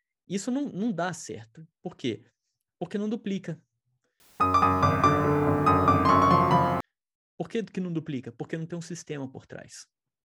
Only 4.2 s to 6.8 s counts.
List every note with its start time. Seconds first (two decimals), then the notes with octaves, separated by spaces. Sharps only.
4.40 F#2 D#6
4.54 D6
4.62 F#2 D#6
4.82 G#1 D6
5.04 D3 D6
5.24 D3
5.47 G#1
5.66 F#2 D#6
5.88 G#1 D6
6.05 C6
6.09 F#2 C#6
6.22 C#6
6.31 F3 C6
6.51 F3 B5